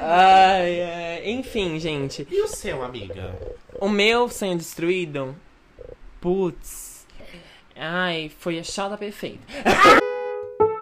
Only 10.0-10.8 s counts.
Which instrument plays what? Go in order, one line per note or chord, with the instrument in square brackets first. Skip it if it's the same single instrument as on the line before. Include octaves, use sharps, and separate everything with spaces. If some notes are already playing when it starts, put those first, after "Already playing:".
Already playing: [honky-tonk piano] G#4 [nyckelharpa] B4
[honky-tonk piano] A4